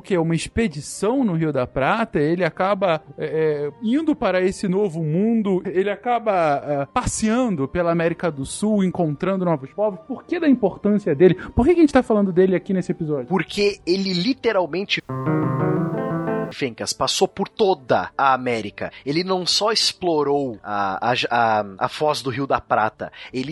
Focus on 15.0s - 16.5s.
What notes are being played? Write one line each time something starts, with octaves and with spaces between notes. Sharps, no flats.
C3
D#3 F#3
C3
D#3 F#3
E3
A3 C4
E3
A3 C4